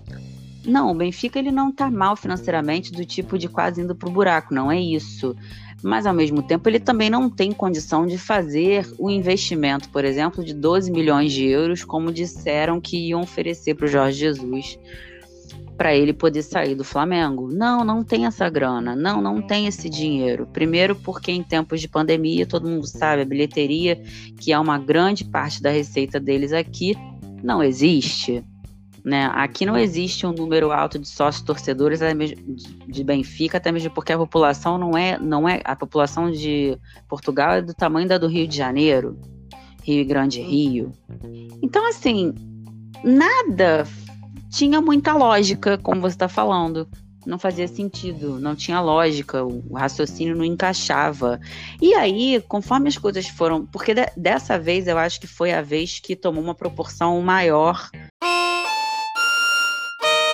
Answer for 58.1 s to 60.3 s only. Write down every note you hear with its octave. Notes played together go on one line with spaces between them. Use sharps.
F4 E7
A5
F6
A#4 D#5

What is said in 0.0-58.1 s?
Não, o Benfica ele não está mal financeiramente do tipo de quase indo para o buraco, não é isso mas ao mesmo tempo ele também não tem condição de fazer o investimento, por exemplo, de 12 milhões de euros, como disseram que iam oferecer para o Jorge Jesus para ele poder sair do Flamengo. Não, não tem essa grana, não, não tem esse dinheiro. Primeiro, porque em tempos de pandemia, todo mundo sabe, a bilheteria, que é uma grande parte da receita deles aqui, não existe. Né? Aqui não existe um número alto de sócios torcedores de Benfica, até mesmo porque a população não é, não é a população de Portugal é do tamanho da do Rio de Janeiro, Rio Grande Rio. Então assim, nada tinha muita lógica, como você está falando. Não fazia sentido, não tinha lógica, o raciocínio não encaixava. E aí, conforme as coisas foram. Porque de, dessa vez eu acho que foi a vez que tomou uma proporção maior